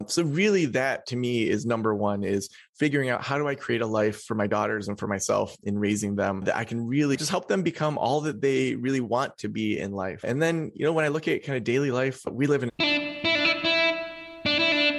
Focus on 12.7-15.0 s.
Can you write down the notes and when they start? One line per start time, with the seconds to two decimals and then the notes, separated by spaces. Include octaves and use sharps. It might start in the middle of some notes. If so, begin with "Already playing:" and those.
12.80 E4
12.83 D4
13.25 E4
13.35 D4
13.45 E4
13.65 E4
14.46 D4
14.59 E4
14.72 D4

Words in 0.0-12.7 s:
So really that to me is number one is figuring out how do I create a life for my daughters and for myself in raising them that I can really just help them become all that they really want to be in life. And then, you know, when I look at kind of daily life, we live in